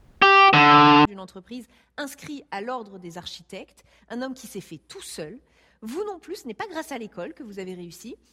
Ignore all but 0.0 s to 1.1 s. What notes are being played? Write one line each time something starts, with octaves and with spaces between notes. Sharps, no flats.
G4
D3